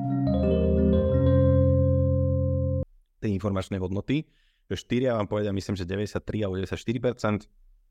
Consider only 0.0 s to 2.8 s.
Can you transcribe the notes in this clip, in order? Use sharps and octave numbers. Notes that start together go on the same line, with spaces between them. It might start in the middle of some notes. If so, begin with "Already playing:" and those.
Already playing: C3 G3 C#4 F5
G3 C#4
D#2 D#5
C5
C#3 F3 G#3 C4 G4
A#4
D#2
C#3 F3 G#3 C4
F2 C5
C3 G3 C#4
F2 C5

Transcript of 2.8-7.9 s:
tej informačnej hodnoty. Že 4 vám povedia, myslím, že 93 alebo 94%, 5,